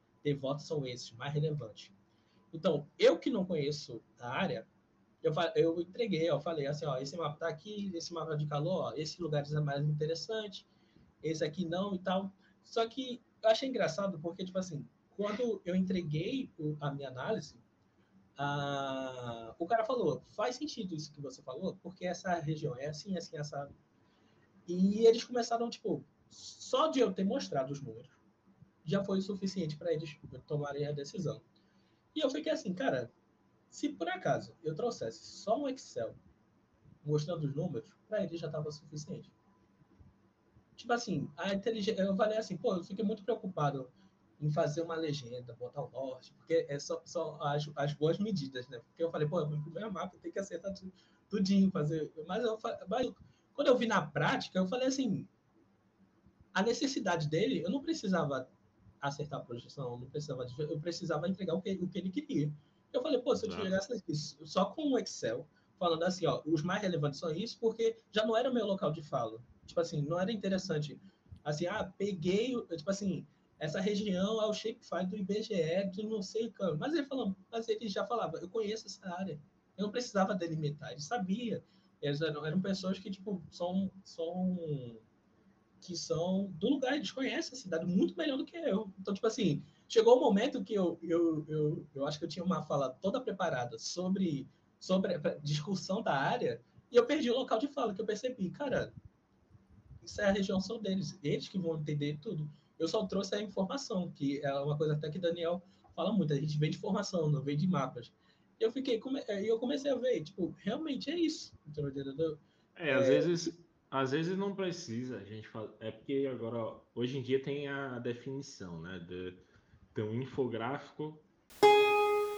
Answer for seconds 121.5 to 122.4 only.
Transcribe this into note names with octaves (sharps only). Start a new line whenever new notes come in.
G#4